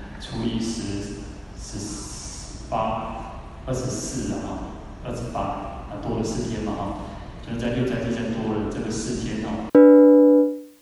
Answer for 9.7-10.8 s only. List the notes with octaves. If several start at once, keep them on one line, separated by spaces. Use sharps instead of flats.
D4 B4